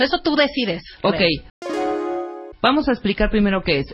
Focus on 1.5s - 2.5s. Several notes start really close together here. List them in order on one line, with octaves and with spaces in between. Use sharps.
F4 C#5 D#4 G#4 F#5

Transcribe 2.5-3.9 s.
vamos a explicar primero qué es.